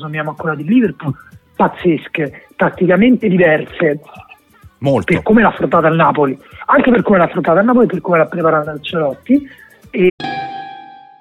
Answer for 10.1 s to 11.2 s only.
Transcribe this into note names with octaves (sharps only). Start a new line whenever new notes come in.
G5 G#5